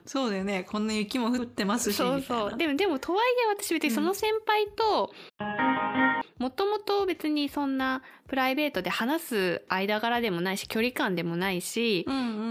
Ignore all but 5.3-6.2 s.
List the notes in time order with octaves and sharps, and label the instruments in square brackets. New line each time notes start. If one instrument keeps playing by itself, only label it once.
[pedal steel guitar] G#3
C4 D#4 A#4
G#3
C4 D#4 A#4